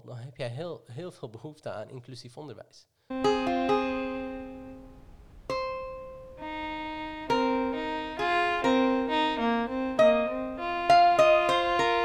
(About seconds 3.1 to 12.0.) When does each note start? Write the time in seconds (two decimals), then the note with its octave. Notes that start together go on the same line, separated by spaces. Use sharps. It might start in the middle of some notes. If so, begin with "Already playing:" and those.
Already playing: C4
3.24 G#4
3.47 F4
3.69 G#4
5.50 C5
6.40 D#4
7.29 C4 A#4
7.74 D#4
8.19 F4 G#4
8.64 C4 A#4
9.10 D#4
9.40 A#3
9.69 C4
9.99 A#3 D#5
10.29 C4
10.60 F4
10.90 F5
11.19 D#5
11.49 C5
11.79 A#4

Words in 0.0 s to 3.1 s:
dan heb jij heel, heel veel behoefte aan inclusief onderwijs.